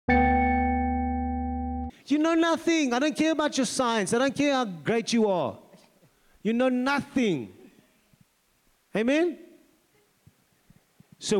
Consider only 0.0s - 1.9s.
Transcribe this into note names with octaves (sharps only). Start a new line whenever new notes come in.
D2 B3 G5 A6 C#7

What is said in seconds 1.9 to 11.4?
You know nothing. I don't care about your science. I don't care how great you are. You know nothing. Amen? So